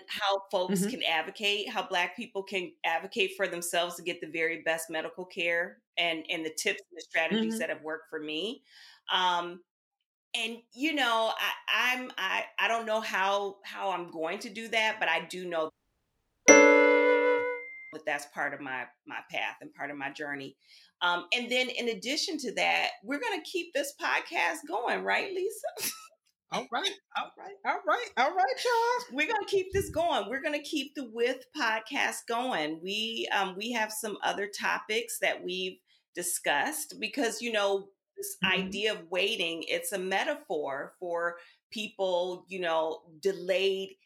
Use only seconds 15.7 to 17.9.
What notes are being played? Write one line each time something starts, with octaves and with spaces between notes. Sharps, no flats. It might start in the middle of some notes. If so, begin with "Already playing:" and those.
D4 A4 B4 C#5 C7